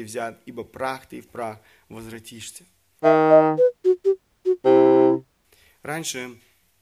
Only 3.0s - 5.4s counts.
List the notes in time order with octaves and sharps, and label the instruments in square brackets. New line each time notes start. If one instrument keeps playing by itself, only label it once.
[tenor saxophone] D#3 [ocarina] E5
[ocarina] D#5
B4
F#4
G4
F#4
[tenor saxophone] C3 [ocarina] E4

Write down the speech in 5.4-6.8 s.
Раньше